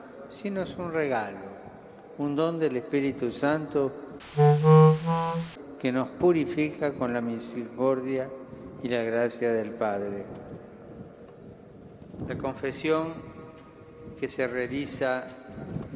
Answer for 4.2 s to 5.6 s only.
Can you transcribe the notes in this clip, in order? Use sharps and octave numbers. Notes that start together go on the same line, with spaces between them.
D3
D#3
E3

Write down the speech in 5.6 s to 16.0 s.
que nos purifica con la misericordia y la gracia del Padre. La confesión que se realiza